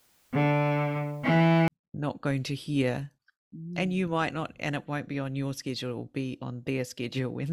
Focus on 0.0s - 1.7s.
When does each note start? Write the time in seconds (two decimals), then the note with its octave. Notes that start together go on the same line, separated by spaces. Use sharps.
0.33 D3
1.22 E3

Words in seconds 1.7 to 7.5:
not going to hear and you mm-hmm. might not and it won't be on your schedule it'll be on their schedule when